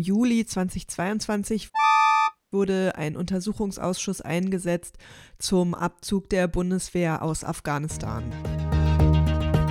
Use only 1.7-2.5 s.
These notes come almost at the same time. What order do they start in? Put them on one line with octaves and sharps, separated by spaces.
A5 D6 D#6